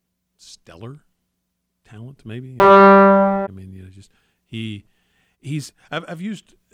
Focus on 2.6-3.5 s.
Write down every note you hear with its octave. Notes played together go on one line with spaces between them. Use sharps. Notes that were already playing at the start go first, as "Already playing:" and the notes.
Already playing: G3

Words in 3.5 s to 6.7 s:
I mean, you know, just he he's. I've, I've used